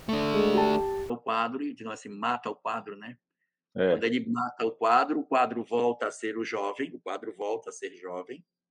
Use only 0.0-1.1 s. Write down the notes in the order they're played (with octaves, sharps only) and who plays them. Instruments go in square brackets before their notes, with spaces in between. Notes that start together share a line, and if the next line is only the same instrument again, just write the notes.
[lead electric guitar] A3 D4
[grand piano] G#3 G#4
G4 A5